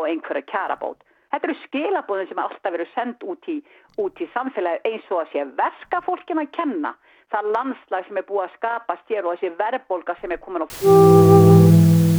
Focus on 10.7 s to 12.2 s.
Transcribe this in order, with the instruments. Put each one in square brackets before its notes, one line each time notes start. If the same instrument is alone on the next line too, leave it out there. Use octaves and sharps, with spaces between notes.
[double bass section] G#2 E3 [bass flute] G4